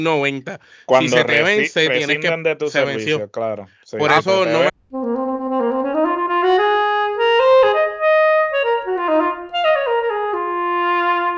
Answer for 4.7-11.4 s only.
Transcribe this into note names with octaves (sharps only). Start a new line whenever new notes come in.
C4
A#3
C4
C4
C4
C4
A#3
C4
C#4
D#4
F4
F4
F4
F#4
G#4
A#4
C5
G#4
D#5
D#5
C#5
A#4
F#4
F4
D#4
F4
F5
D#5
C#5
A#4
A#4
G#4
F4